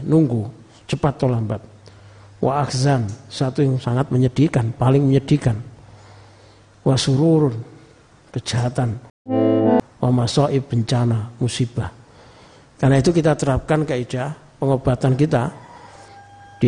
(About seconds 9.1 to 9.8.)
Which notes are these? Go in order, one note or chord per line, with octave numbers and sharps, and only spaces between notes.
A2 C4
A3 B3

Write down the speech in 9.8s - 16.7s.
Wa masoib bencana musibah. Karena itu kita terapkan kaidah pengobatan kita di